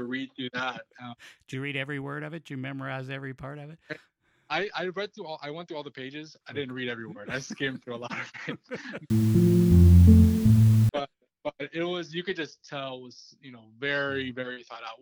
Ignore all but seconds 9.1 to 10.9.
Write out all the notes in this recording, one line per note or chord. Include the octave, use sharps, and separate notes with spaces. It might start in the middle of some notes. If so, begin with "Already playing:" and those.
Already playing: A2
F3
F2
A3
A2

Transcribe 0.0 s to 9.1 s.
read through that. Uh, Did you read every word of it? Did you memorize every part of it? I, I read through all, I went through all the pages. I didn't read every word. I skimmed through a lot of it.